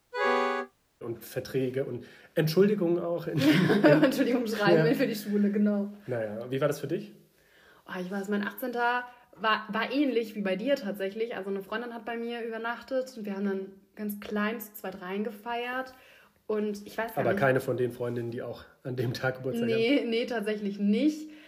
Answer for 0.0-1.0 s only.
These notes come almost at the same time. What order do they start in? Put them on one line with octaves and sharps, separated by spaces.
B4 G#4 C#5 G4 B3